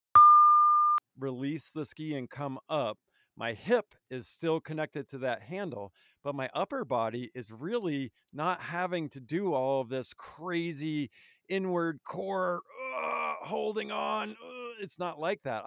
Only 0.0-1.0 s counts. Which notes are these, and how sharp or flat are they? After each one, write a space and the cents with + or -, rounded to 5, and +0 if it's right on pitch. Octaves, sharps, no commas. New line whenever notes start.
D6 +40